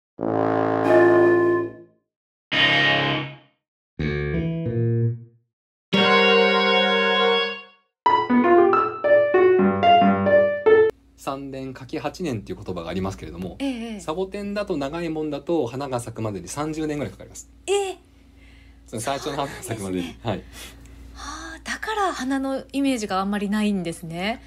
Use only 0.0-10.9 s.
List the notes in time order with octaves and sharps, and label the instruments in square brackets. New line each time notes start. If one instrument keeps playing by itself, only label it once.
[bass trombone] A1
[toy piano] D4 D#5 [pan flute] F4
[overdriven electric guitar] C#2 D#4
[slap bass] D2
E3
A#2
[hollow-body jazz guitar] G3 [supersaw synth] A#4 C5 F#5 [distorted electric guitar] C#5
[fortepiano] B5
B3
F4
G4
E6
D5
F#4
G2
F5
G2
D5
A4